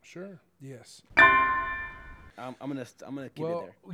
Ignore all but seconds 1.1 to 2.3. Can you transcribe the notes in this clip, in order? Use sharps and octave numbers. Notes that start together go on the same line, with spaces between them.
C6 F#6 A6 D7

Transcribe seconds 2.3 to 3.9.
I'm, I'm gonna I'm gonna keep well, it there.